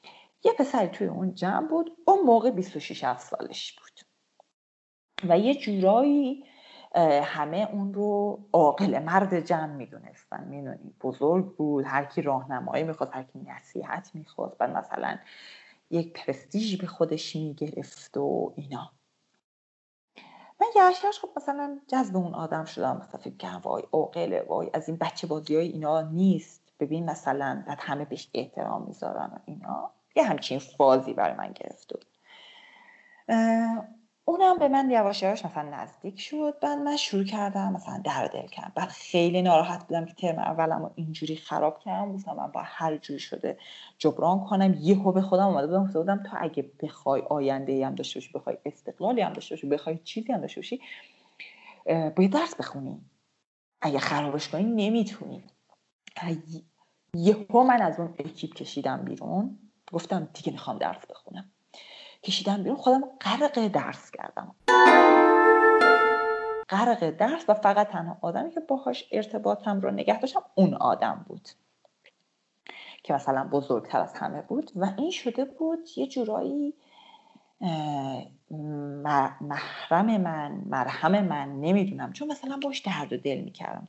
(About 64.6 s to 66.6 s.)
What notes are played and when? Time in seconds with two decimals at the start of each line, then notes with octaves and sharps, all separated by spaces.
64.68 F#4 B4 A5
64.86 D#4 F4 A4 G5
65.81 F5